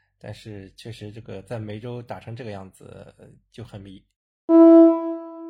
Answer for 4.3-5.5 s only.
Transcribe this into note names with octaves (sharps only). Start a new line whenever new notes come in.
E4